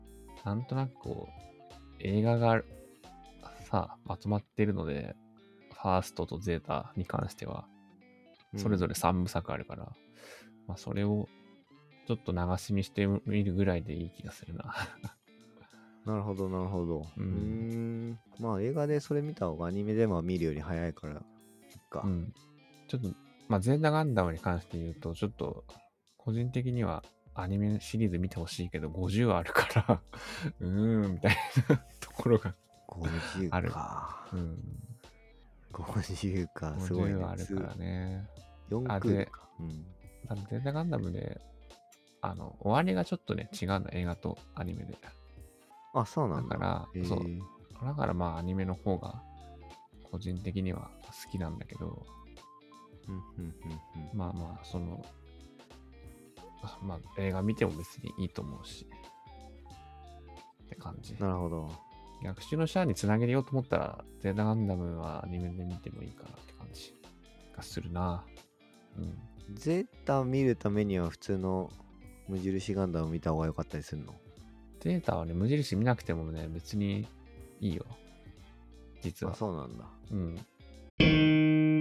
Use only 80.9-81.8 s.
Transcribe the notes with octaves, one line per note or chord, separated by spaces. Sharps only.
D#3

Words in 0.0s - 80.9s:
なんとなくこう、映画がさ、まとまってるので、ファーストとゼータに関しては、それぞれ3部作あるから、まあそれをちょっと流し見してみるぐらいでいい気がするな。なるほど、なるほど。うんん。まあ映画でそれ見た方がアニメでも見るより早いから、いっか。うん。ちょっと、まあ、ゼータガンダムに関して言うと、ちょっと、個人的には アニメシリーズ見てほしいけど、50あるから、うーん、みたいなところが、50あるか。うん。50か。すごいね。50あるからね。4あでクールか。うん。ゼータガンダムで、あの、終わりがちょっとね、違うの、映画とアニメで。あ、そうなんだ。だからそうだからまあ、アニメの方が、個人的には好きなんだけど、うん、うん、うん、うん。まあまあ、その、あまあ、映画見ても別にいいと思うし、って感じ。なるほど。逆襲のシャアにつなげようと思ったら、ゼータガンダムはアニメで見てもいいかなって感じがするな。うん。ゼータ見るためには普通の無印ガンダム見た方が良かったりするの？ゼータはね、無印見なくてもね、別にいいよ。実あ、は。そうなんだ。うん。